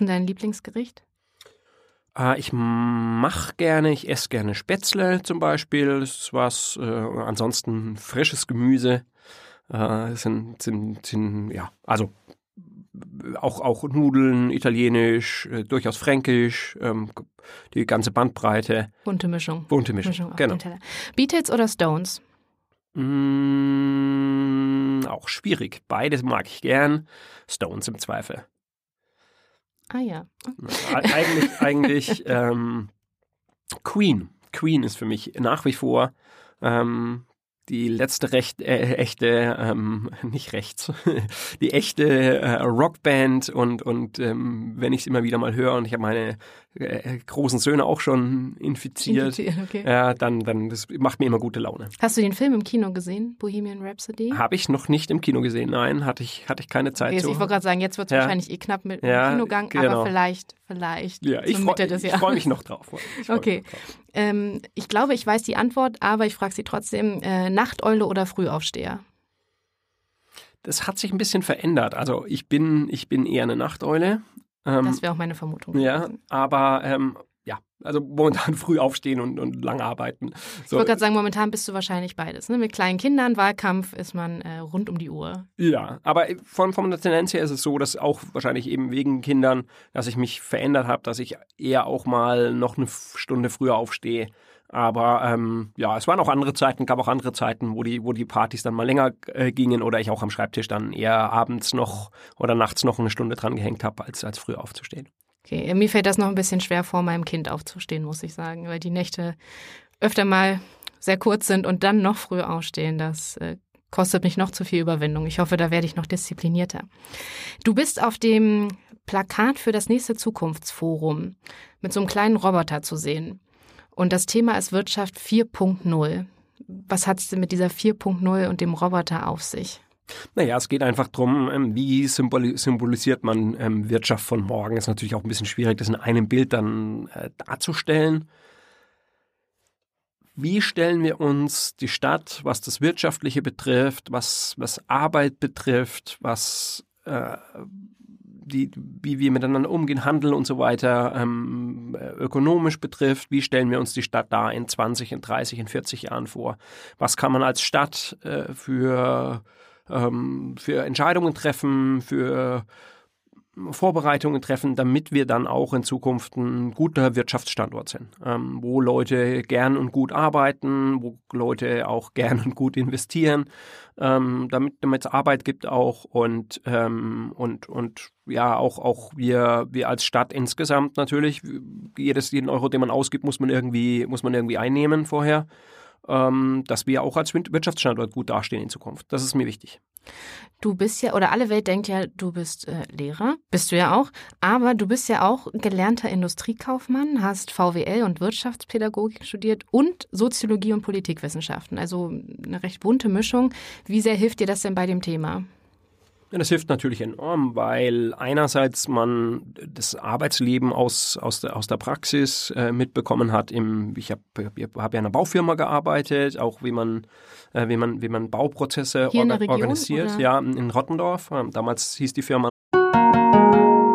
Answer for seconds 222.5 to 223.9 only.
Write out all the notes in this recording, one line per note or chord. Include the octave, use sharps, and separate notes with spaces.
F#4
A#3
A#3
G#3
A#3